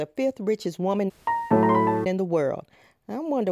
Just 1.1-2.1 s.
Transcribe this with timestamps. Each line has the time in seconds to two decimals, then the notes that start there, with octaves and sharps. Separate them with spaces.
1.27 A#5
1.51 A2 F#3 A3 A5
1.63 A#5
1.69 C6
1.75 B5
1.87 A5